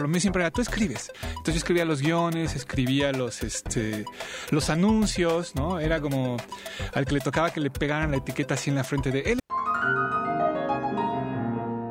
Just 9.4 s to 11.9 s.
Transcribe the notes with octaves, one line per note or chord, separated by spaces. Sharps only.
C6
C#6
D#6
F6
C3 F#6
D#6
C2
D#6
D#3 F5
D#5
D#3
C#5
C2 G#5
G#5
G#3
A#5
C2
A#2
A#3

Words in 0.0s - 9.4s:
Lo mío siempre era, tú escribes. Entonces yo escribía los guiones, escribía los, este, los anuncios, ¿no? Era como al que le tocaba que le pegaran la etiqueta así en la frente de él